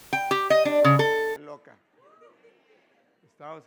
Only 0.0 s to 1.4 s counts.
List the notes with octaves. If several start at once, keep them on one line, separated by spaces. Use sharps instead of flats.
G5
G4
D#5
D4
C#3
A4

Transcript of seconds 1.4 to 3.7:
loca. Estamos